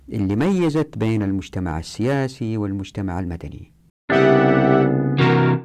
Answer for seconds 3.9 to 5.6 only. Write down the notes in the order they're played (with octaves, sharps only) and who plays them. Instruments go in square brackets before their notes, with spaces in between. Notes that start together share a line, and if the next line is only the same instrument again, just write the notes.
[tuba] C2 [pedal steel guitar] C#3 B3 D4 [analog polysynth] G4 E5 F#5
[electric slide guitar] C3 E3 [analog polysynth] F#4 A#4